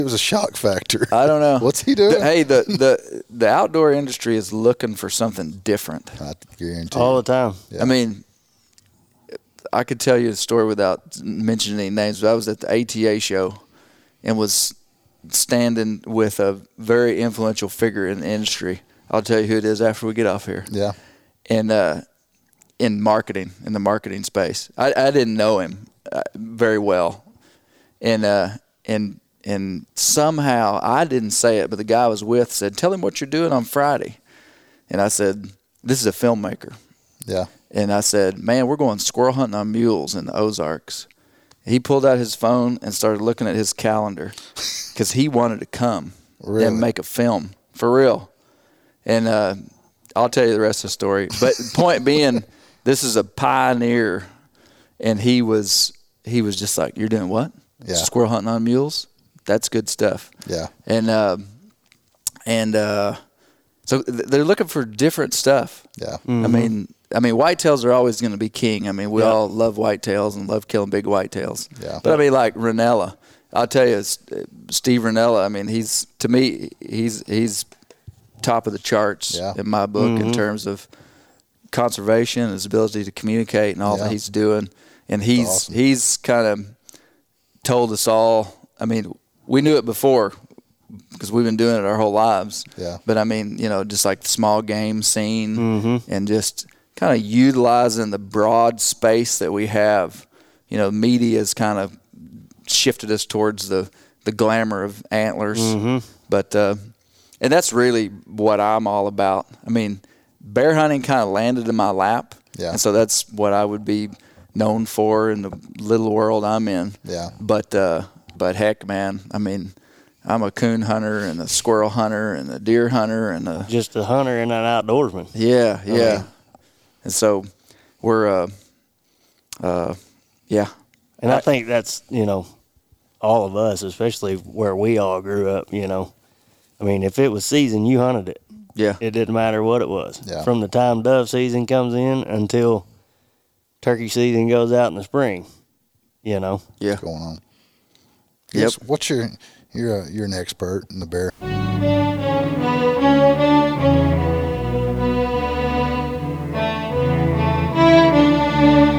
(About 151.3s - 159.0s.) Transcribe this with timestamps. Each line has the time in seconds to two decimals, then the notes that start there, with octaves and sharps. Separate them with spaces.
151.42 G#1 F#2 D3 F#4
151.80 D4
152.20 E2 D3 C#4
152.60 B3
153.00 D2 D3 C#4
153.39 D4
153.78 E2 C#3 E3 C#4
154.18 B3
154.57 B1 B2
154.97 B3
155.37 D2 D3
156.16 E2 D3
156.55 A3
156.94 E2 C#3 E3 B3
157.34 A3
157.73 D2 C#3 E3 E4
158.13 D4
158.53 D2 D3